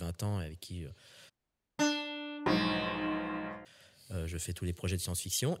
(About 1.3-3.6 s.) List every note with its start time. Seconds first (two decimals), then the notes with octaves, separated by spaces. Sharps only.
1.79 D4
2.46 B1 G#2 F3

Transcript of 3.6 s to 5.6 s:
euh, je fais tous les projets de science-fiction.